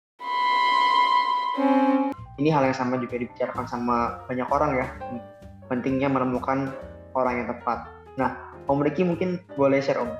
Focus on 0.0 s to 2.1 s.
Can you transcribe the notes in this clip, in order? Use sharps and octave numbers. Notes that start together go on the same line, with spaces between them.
B5 C6
C4 C#4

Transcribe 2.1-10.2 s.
ini hal yang sama juga dibicarakan sama banyak orang ya. Pentingnya menemukan orang yang tepat. Nah, Om Riki mungkin boleh share Om.